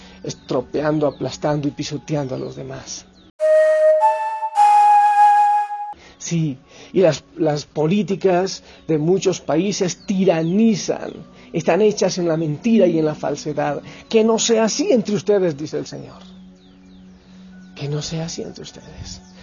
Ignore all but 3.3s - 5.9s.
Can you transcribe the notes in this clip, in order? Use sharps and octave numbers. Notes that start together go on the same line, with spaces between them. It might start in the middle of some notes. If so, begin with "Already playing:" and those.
D#5
A5
G#5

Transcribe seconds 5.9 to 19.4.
Sí, y las, las políticas de muchos países tiranizan, están hechas en la mentira y en la falsedad. Que no sea así entre ustedes, dice el Señor. Que no sea así entre ustedes.